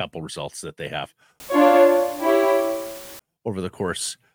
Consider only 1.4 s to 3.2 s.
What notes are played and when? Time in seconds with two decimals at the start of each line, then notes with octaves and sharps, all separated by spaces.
1.51 D4 F4 C#5
2.21 E4 G4 C#5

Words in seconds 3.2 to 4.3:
over the course